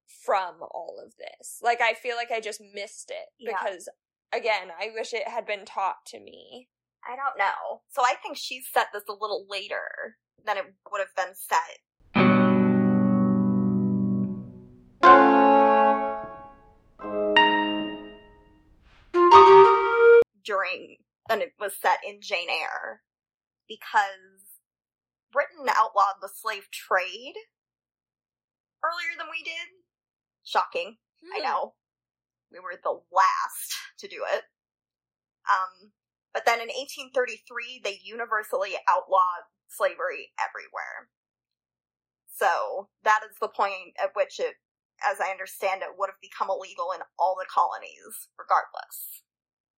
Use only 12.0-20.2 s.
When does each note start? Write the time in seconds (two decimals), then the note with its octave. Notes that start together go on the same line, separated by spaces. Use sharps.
12.16 G2 B2 E3 F#3
15.03 A3 C#4 F4 C5 C#5 F#5
16.99 G#2 C5 E5
17.36 A#5
19.14 F4
19.31 G4 A#5 C#6 D#6
19.46 G4
19.65 A#4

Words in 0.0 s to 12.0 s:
from all of this. Like I feel like I just missed it Yeah. because again, I wish it had been taught to me. I don't know. So I think she set this a little later than it would have been set